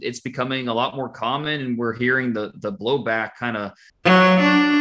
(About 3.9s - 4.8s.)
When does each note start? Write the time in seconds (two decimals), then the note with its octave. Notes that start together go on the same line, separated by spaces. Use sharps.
4.05 F#3
4.41 D4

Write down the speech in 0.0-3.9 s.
it's becoming a lot more common, and we're hearing the the blowback kind of